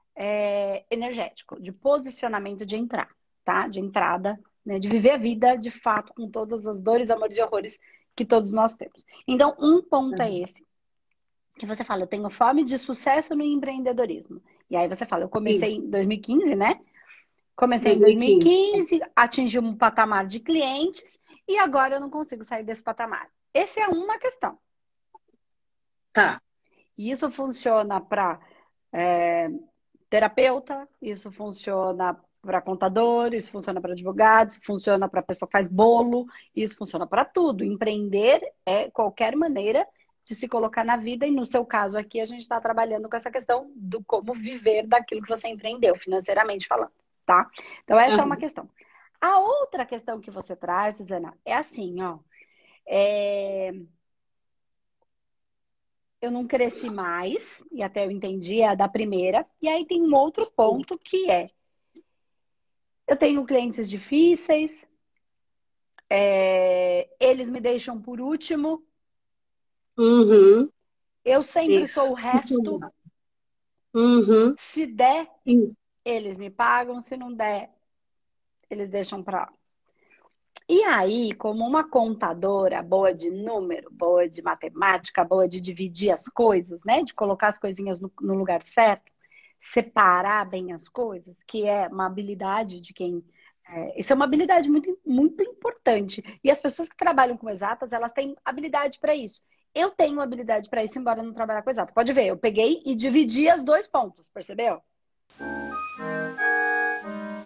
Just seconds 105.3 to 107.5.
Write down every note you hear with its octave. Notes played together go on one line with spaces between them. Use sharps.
C#2 A3 C#4 D4 G5
D#6
D#3 E3 G#3 C4
A#3 D#4 G#4 F#5 G#5
G3 G#3 D#4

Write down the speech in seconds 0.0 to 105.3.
é, energético, de posicionamento de entrar, tá? De entrada, né? de viver a vida de fato com todas as dores, amores e horrores que todos nós temos. Então, um ponto é uhum. é esse. Que você fala, eu tenho fome de sucesso no empreendedorismo. E aí você fala, eu comecei Sim. em 2015, né? Comecei 2015. em 2015, atingi um patamar de clientes e agora eu não consigo sair desse patamar. Essa é uma questão. Tá. E isso funciona para é, terapeuta, isso funciona para contador, isso funciona para advogados, funciona para pessoa que faz bolo, isso funciona para tudo. Empreender é qualquer maneira de se colocar na vida, e no seu caso aqui, a gente está trabalhando com essa questão do como viver daquilo que você empreendeu, financeiramente falando, tá? Então, essa uhum. é uma questão. A outra questão que você traz, Suzana, é assim, ó. É... Eu não cresci mais, e até eu entendi, é a da primeira. E aí tem um outro ponto que é: eu tenho clientes difíceis, é... eles me deixam por último. Uhum. Eu sempre Isso. sou o resto. Uhum. Se der, Isso. eles me pagam. Se não der, eles deixam para lá. E aí, como uma contadora boa de número, boa de matemática, boa de dividir as coisas, né? De colocar as coisinhas no, no lugar certo, separar bem as coisas, que é uma habilidade de quem é, isso é uma habilidade muito, muito importante. E as pessoas que trabalham com exatas, elas têm habilidade para isso. Eu tenho habilidade para isso, embora não trabalhe com exato. Pode ver, eu peguei e dividi as dois pontos, percebeu?